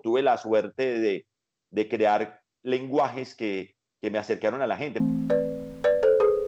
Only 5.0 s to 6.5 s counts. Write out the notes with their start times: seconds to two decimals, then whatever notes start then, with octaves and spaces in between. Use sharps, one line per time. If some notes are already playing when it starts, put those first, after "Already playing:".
Already playing: E3 A3 C4
5.30 B4 D5
5.84 B4 D5
6.03 A4 C5
6.20 G#4 B4